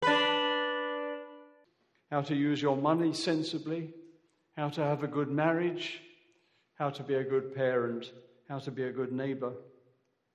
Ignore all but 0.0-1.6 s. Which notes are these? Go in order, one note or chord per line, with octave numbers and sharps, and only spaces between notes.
D4 B4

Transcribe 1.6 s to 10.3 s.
how to use your money sensibly, how to have a good marriage, how to be a good parent, how to be a good neighbor.